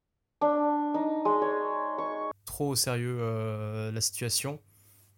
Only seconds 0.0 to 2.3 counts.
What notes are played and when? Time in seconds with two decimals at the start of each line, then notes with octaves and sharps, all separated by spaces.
0.41 D4
0.94 D#4
1.25 G#3
1.42 C#5
1.98 C#6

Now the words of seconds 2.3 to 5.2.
trop au sérieux euh, la situation,